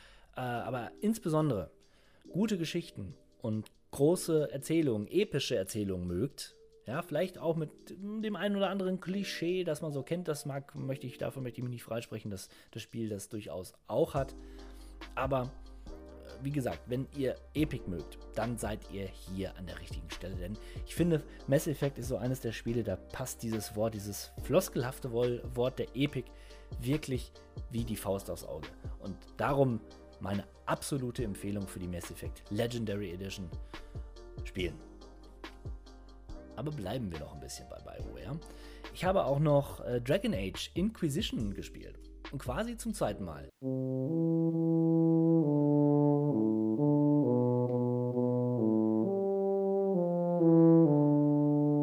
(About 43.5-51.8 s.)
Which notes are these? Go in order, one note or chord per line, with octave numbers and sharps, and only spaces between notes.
C3
E3
E3
D3
A2
D3
B2
B2
B2
A2
G3
F3
E3
D3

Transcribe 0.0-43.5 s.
äh, aber insbesondere gute Geschichten und große Erzählungen, epische Erzählungen mögt, ja, vielleicht auch mit dem einen oder anderen Klischee, das man so kennt, das mag, möchte ich, davon möchte ich mich nicht freisprechen, dass das Spiel das durchaus auch hat. Aber äh, wie gesagt, wenn ihr Epic mögt, dann seid ihr hier an der richtigen Stelle. Denn ich finde, Mass Effect ist so eines der Spiele, da passt dieses Wort, dieses floskelhafte Wort der Epic wirklich wie die Faust aufs Auge. Und darum meine absolute Empfehlung für die Mass Effect Legendary Edition spielen. Aber bleiben wir noch ein bisschen bei BioWare. Ich habe auch noch äh, Dragon Age Inquisition gespielt. Und quasi zum zweiten Mal.